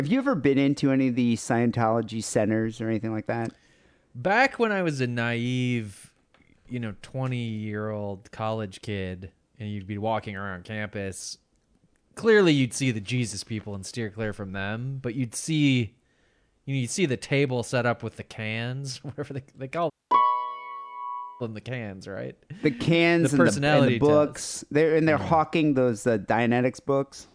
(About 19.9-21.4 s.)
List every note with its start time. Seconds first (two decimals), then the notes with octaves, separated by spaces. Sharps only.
20.11 B5 C#6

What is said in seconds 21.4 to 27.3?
them, the cans, right? The cans The and, personality the, and the books. They're and they're hawking those uh, Dianetics books.